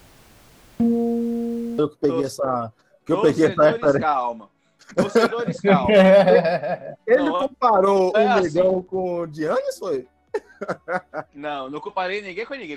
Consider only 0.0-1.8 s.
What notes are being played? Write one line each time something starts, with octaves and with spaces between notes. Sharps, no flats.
A#3